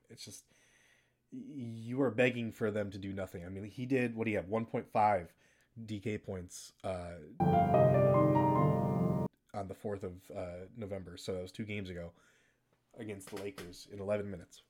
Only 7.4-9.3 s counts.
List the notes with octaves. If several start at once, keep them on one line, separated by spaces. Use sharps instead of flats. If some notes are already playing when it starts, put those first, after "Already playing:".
Already playing: G1 F2 G5
F5
C3 D#5
D5
D#3 C6
A#5
G1 C6
F2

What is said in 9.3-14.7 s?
on the 4th of uh, November. So that was two games ago against the Lakers in 11 minutes.